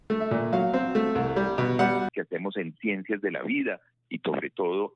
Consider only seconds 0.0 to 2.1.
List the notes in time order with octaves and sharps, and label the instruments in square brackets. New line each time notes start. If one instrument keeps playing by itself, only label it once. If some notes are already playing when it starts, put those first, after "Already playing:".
[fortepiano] A3
E5
A#2
F#3 F5
C4
A3
C2
G3
B2
G3 F#5